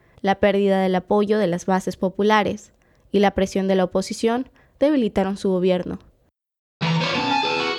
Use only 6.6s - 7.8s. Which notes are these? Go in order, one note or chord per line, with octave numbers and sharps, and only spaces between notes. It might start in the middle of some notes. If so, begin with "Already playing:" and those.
D2 E3 A#5
B3 F4 C5 C#5
B3 C#4 A5
G#5
G#4 B4
F#4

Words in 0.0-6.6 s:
la pérdida del apoyo de las bases populares y la presión de la oposición debilitaron su gobierno.